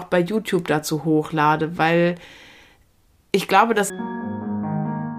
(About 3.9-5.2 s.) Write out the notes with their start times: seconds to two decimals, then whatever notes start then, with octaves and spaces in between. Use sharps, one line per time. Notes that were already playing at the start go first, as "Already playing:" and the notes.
Already playing: F#3 G#6
3.99 A#3
4.21 G#2
4.42 G#2
4.63 D#3
4.85 A#3